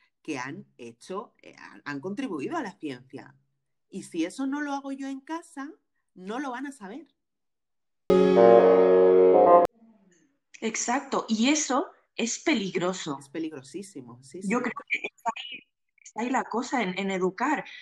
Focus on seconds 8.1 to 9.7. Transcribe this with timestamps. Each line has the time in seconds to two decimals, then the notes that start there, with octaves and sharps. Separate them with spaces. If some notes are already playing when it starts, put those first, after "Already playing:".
Already playing: F#3 C#4 G#4
8.36 A#2
8.60 F#2
9.33 G#2
9.46 F3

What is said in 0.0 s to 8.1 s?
que han hecho, eh, han contribuido a la ciencia. Y si eso no lo hago yo en casa, no lo van a saber.